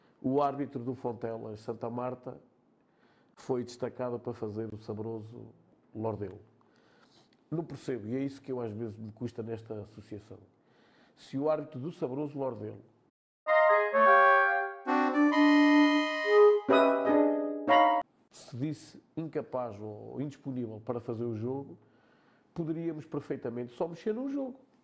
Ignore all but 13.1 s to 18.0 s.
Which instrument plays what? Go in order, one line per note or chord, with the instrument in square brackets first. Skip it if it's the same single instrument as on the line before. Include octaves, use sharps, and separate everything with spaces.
[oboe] D#5 [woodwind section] F5 A#5 C6
[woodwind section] G#4
[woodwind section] A3 [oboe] C#5
[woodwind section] G4 F5 G5
[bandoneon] C4 D4 F#4
[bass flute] D4 [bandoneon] D5
[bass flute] D4 [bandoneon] D#5 B5 C6
[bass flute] G#4
[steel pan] C#4 G4 B4 D#5 E5 D#6
D4 G#4 D#5
D#4 C#5 F5 A#5 B5